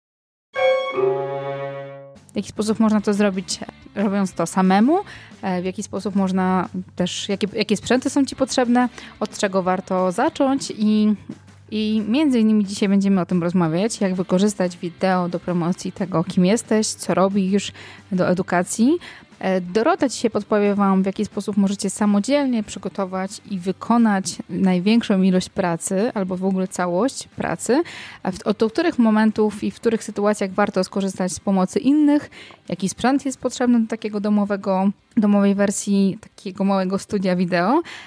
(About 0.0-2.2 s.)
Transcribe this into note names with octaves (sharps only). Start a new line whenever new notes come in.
C5 C#5 F#5 C#6
C#3 F#4 G4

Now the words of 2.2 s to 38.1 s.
w jaki sposób można to zrobić robiąc to samemu, e, w jaki sposób można też, jakie, jakie sprzęty są Ci potrzebne, od czego warto zacząć? I i między innymi dzisiaj będziemy o tym rozmawiać, jak wykorzystać wideo do promocji tego, kim jesteś, co robisz, do edukacji, Dorota dzisiaj podpowie Wam, w jaki sposób możecie samodzielnie przygotować i wykonać największą ilość pracy, albo w ogóle całość pracy, od których momentów i w których sytuacjach warto skorzystać z pomocy innych, jaki sprzęt jest potrzebny do takiego domowego, domowej wersji, takiego małego studia wideo,